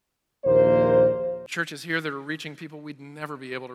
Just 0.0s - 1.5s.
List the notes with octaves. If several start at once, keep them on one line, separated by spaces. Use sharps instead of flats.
A#1 D#2 A#3 C5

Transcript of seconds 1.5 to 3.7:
churches here that are reaching people we'd never be able to